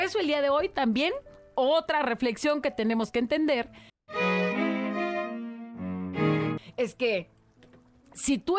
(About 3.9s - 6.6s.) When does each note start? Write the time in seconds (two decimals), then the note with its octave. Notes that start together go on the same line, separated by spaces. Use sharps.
4.11 F#3 G#4 B4 D#5
4.52 G#3 C4 E4
4.89 F4 D#5
5.23 A#3
5.75 F#2
6.15 A#2 D#3 G#3 G#4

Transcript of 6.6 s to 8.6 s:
es que si tú